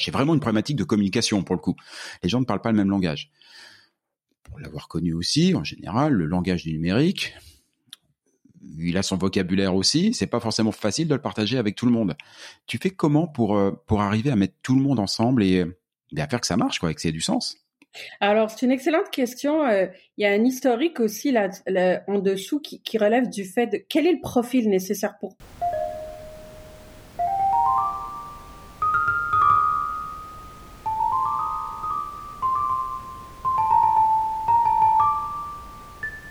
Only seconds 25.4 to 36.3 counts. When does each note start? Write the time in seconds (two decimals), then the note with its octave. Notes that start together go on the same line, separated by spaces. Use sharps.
25.62 F5
25.73 D#5
27.19 F5
27.27 G5
27.40 G5
27.53 A#5
27.66 C6
27.78 D6
28.82 D#6
28.94 F6
29.08 F6
29.33 D#6
29.42 D6
29.50 D#6
30.86 A5
30.99 A#5
31.12 C6
31.25 D6
31.39 D#6
31.83 D#6
31.90 D6
32.42 C6
32.55 D6
32.70 C6
33.45 C6
33.58 A5
33.71 A#5
33.83 A5
33.97 A5
34.48 A#5
34.65 A5
34.82 A5
35.00 D6
36.03 A6